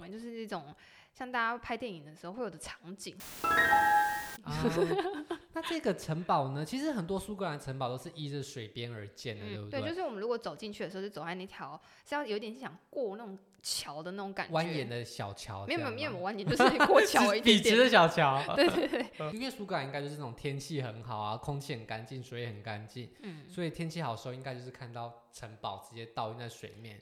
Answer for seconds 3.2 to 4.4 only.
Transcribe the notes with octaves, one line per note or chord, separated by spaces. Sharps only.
E6
G#6
A#6
G6
G#5